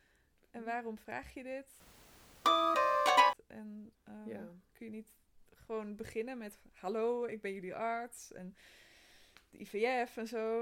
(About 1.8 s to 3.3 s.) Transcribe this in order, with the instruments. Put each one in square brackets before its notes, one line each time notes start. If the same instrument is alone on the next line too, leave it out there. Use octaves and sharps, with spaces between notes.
[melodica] E4 D#6 [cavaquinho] D6
[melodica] C5 D5 [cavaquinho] D#5
[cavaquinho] C#5 F#5 C#6
C#5 G#5 B5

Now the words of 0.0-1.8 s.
En waarom vraag je dit?